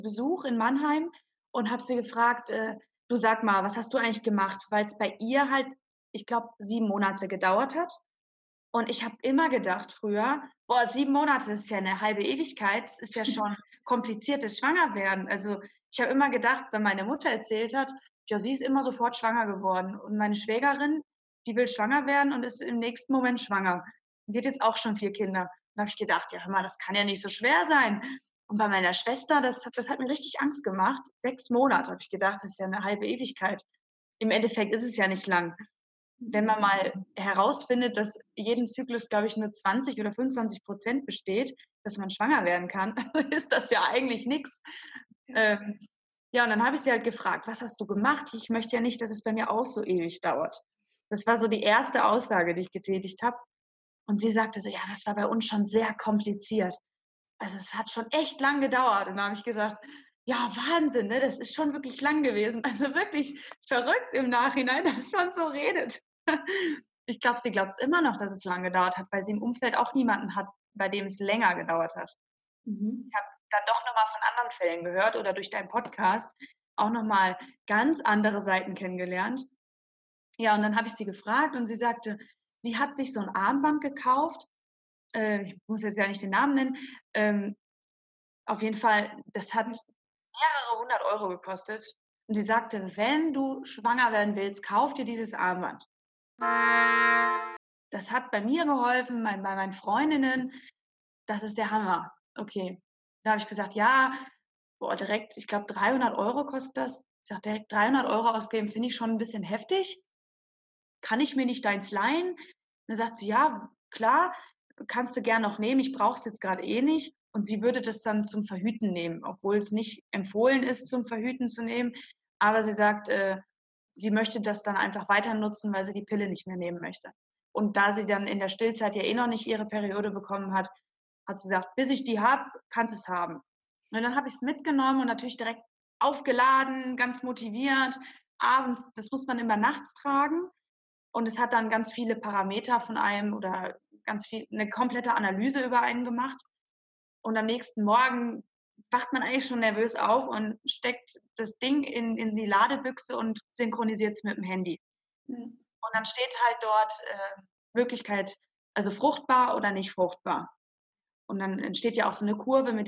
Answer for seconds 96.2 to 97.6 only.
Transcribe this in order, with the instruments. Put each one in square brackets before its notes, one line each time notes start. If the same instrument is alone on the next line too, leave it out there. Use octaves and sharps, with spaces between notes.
[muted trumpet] A#3 [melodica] F4 A4